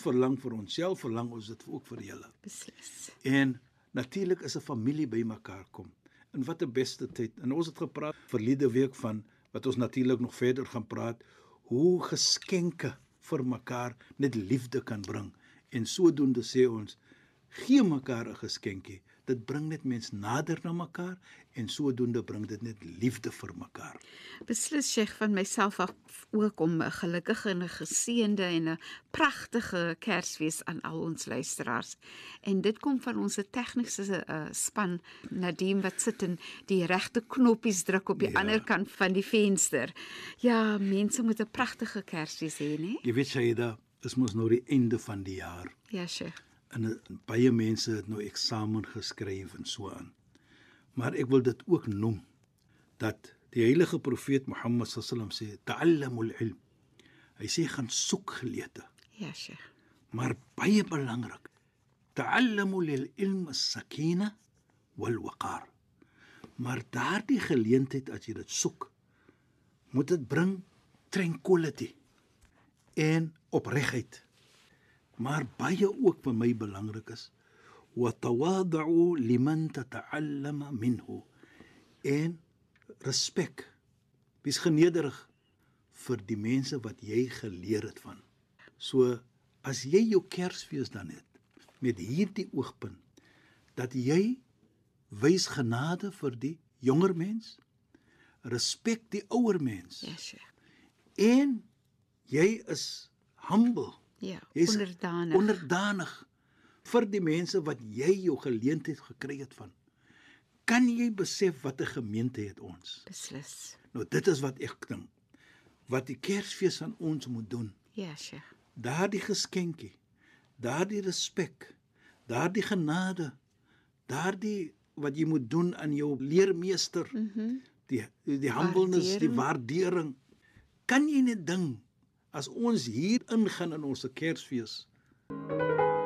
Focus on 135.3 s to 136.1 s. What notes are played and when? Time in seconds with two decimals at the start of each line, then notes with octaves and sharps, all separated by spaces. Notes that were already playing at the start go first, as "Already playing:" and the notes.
Already playing: D#3 G#3 C#4
135.50 D#3 C#5
135.59 B4
135.69 A#4
135.78 G#4 B4